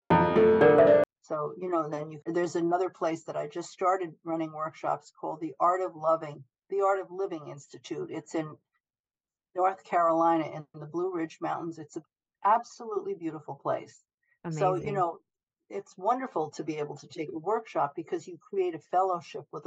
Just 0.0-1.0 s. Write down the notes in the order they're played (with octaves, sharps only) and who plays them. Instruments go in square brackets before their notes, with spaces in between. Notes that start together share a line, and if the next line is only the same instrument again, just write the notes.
[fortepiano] F2 [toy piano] E4
[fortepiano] A3 [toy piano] F4
[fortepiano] D3 [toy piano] A#4 D5
[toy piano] C5 E5
[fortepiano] D4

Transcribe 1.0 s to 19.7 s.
So, you know, then you, there's another place that I just started running workshops called the Art of Loving, the Art of Living Institute. It's in North Carolina in the Blue Ridge Mountains. It's an absolutely beautiful place. Amazing. So, you know, it's wonderful to be able to take a workshop because you create a fellowship with